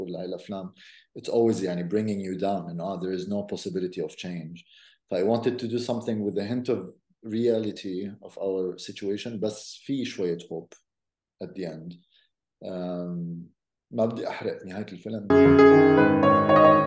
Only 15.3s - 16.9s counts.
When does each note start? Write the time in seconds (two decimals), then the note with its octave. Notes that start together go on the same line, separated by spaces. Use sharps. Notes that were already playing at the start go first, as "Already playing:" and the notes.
Already playing: F#2 G#4
15.45 F#2
15.59 G#4
15.71 D#3
15.97 G#2 B4
16.23 G#2 C#5
16.48 D#3 C#5
16.56 D#5
16.64 C#5